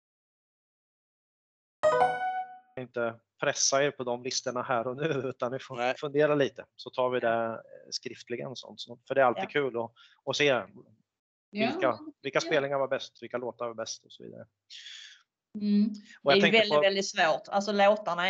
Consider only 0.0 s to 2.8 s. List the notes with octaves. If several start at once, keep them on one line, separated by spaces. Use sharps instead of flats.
D#5
B4
F#5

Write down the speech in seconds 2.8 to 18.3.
inte pressa er på de listorna här och nu utan ni får Nej. fundera lite så tar vi det eh, skriftligen. Sånt. Så- För det är alltid Ja. kul att, att se vilka, vilka Ja. spelningar var bäst, vilka låtar var bäst och så vidare. Mm. Och det är väldigt, på, väldigt svårt. Alltså låtarna